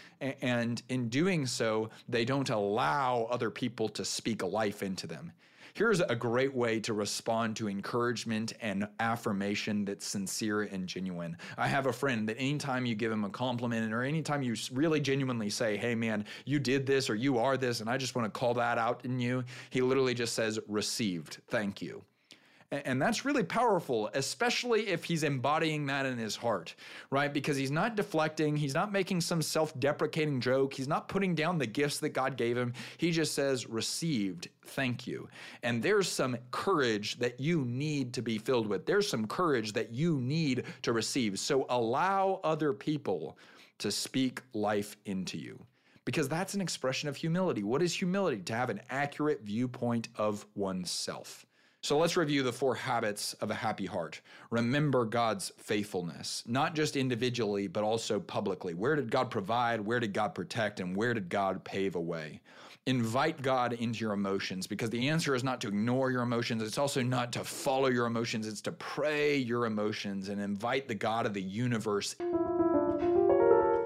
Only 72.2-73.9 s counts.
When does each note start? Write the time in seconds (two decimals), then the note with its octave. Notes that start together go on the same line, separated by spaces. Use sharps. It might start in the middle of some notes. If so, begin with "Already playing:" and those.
Already playing: F4
72.33 E4
72.46 F4
72.59 E4
72.74 D4
72.88 E4
73.02 F4
73.15 G4
73.29 C#5
73.40 A#4
73.51 A4
73.61 A#4